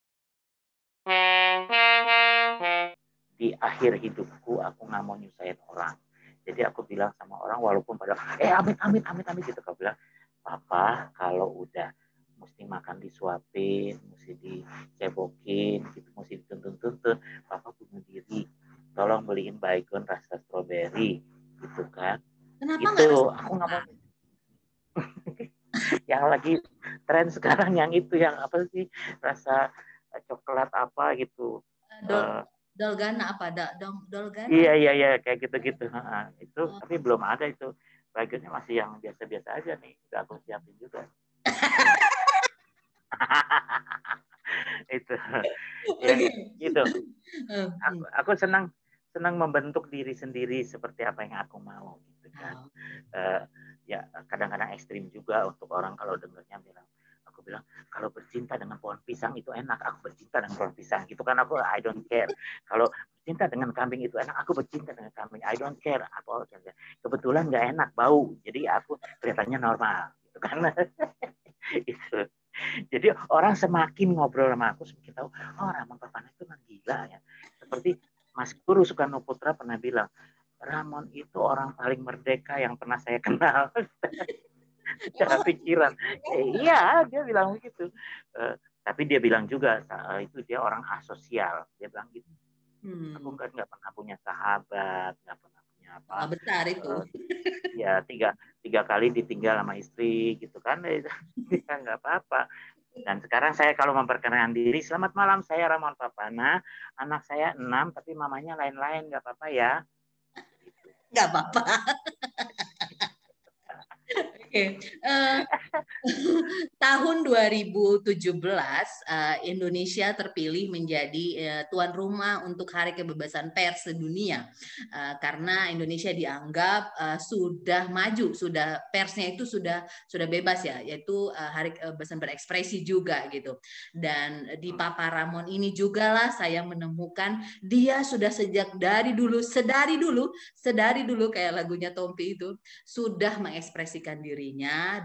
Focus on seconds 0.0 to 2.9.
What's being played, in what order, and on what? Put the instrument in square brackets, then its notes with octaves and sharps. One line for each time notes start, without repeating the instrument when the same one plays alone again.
[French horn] F#3
A#3
A#3
F3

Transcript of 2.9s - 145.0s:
di akhir hidupku aku nggak mau nyusahin orang. Jadi aku bilang sama orang walaupun pada eh amit amit amit amit gitu. Kau bilang, papa kalau udah mesti makan disuapin, mesti dicebokin, gitu, mesti dituntun-tuntun, papa bunuh diri. Tolong beliin baygon rasa stroberi, gitu kan. Kenapa itu aku nggak mau. Yang lagi tren sekarang yang itu yang apa sih rasa coklat apa gitu dolgana apa? Dol, dolgana? iya iya iya kayak gitu gitu itu Oh. tapi belum ada itu bagiannya masih yang biasa-biasa aja nih udah aku siapin juga itu ya gitu aku, aku senang senang membentuk diri sendiri seperti apa yang aku mau gitu kan oh. Eh, ya kadang-kadang ekstrim juga untuk orang kalau dengarnya bilang aku kalau bercinta dengan pohon pisang itu enak aku bercinta dengan pohon pisang. Gitu kan aku I don't care. Kalau bercinta dengan kambing itu enak aku bercinta dengan kambing. I don't care apa kebetulan nggak enak bau. Jadi aku kelihatannya normal. Gitu kan. Itu. Jadi orang semakin ngobrol sama aku semakin tahu oh Ramon Papana itu memang gila ya. Seperti Mas Guru Soekarno Putra pernah bilang Ramon itu orang paling merdeka yang pernah saya kenal cara pikiran. Eh, iya dia bilang begitu. Eh, tapi dia bilang juga eh, itu dia orang asosial. Dia bilang gitu. Hmm. aku kan nggak pernah punya sahabat nggak pernah punya apa. Ah, besar itu. Eh, ya tiga tiga kali ditinggal sama istri gitu kan. Ya nggak apa-apa. Dan sekarang saya kalau memperkenalkan diri selamat malam saya Ramon Papana. Anak saya enam tapi mamanya lain-lain. Nggak apa-apa ya. Nggak apa-apa. Oke. Eh, tahun 2017 eh, Indonesia terpilih menjadi eh, tuan rumah untuk Hari Kebebasan Pers sedunia Eh, karena Indonesia dianggap eh, sudah maju, sudah persnya itu sudah sudah bebas ya, yaitu eh, Hari Kebebasan berekspresi juga gitu. Dan di Papa Ramon ini juga lah saya menemukan dia sudah sejak dari dulu, sedari dulu, sedari dulu kayak lagunya Tompi itu sudah mengekspresikan dirinya